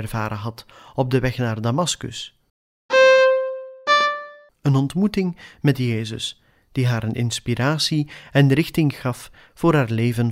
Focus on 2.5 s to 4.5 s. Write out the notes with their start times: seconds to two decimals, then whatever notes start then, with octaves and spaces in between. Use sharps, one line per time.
2.91 C5
3.87 D5